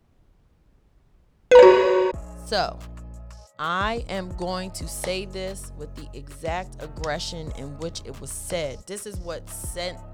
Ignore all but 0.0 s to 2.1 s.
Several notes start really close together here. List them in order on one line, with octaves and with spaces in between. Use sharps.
B4 A#5 C#5 F#4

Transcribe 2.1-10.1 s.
So, I am going to say this with the exact aggression in which it was said. This is what sent